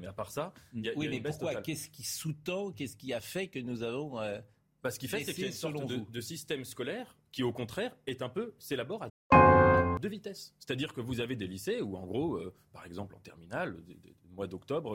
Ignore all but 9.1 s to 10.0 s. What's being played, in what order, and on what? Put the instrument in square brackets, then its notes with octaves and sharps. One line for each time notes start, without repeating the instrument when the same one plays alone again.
[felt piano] G1 F#4 G#5 [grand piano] F2 C6 D#7 [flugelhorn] C5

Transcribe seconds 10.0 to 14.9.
deux vitesses. C'est-à-dire que vous avez des lycées où, en gros, euh, par exemple en terminale, le mois d'octobre,